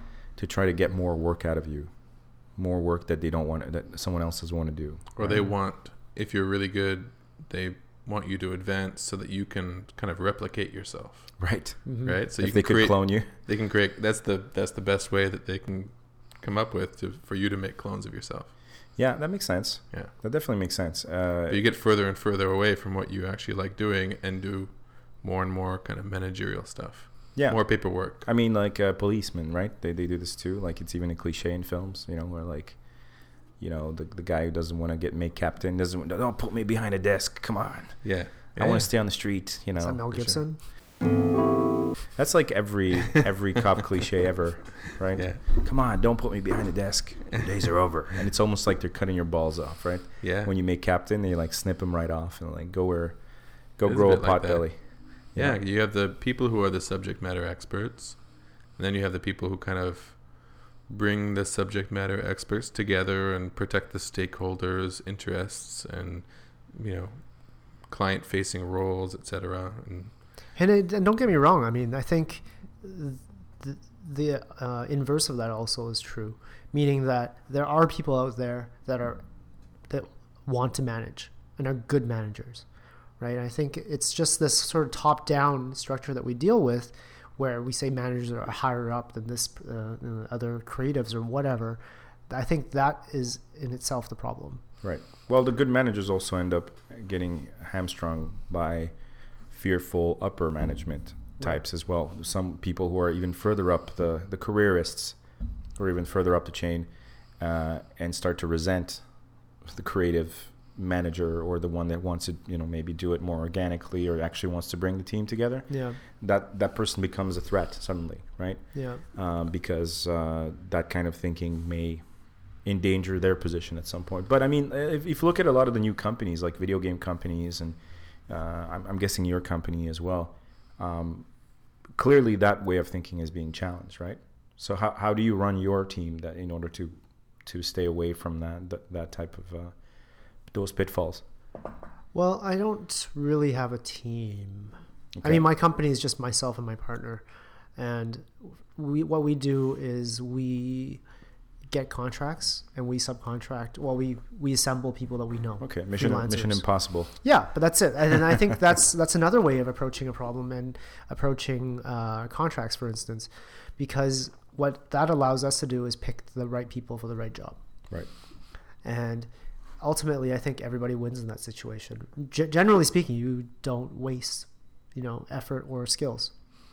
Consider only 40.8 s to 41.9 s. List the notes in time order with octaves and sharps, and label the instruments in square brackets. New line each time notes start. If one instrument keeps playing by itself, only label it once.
[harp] D2 G#2 E3 [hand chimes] B3 C4 A4
[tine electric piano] E4 G4 [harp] F#5 C#6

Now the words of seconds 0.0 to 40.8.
to try to get more work out of you, more work that they don't want that someone else doesn't want to do. or they want if you're really good, they want you to advance so that you can kind of replicate yourself, right. right? So if you they can could create, clone you, they can create. That's the that's the best way that they can come up with to, for you to make clones of yourself. yeah, that makes sense. Yeah, That definitely makes sense. Uh, you get further and further away from what you actually like doing and do more and more kind of managerial stuff. Yeah, more paperwork. I mean, like uh, policemen, right? They, they do this too. Like it's even a cliche in films, you know, where like, you know, the, the guy who doesn't want to get made captain doesn't want- don't put me behind a desk. Come on, Yeah, I want to stay on the street. You know, Is that Mel for sure. Gibson?